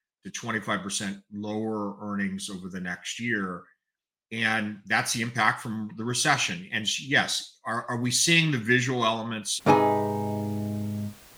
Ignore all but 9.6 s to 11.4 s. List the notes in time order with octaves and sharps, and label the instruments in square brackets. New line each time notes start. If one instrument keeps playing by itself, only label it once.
[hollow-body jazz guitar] G#2 C3 D#4 G#4 B4 G#5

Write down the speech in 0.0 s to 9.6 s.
to 25 percent lower earnings over the next year, and that's the impact from the recession. And yes, are, are we seeing the visual elements?